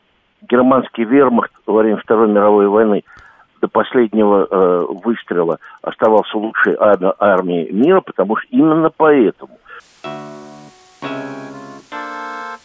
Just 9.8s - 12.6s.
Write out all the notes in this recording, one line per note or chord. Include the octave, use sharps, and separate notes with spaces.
D2 F#4 E5
C#2 C3 G#3 C#4 E5 G5 G#5 C#6
F4
A#3 D4 A4 C5 A5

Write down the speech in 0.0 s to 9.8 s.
германский вермахт во время Второй мировой войны до последнего э, выстрела оставался лучшей ар- армией мира, потому что именно поэтому,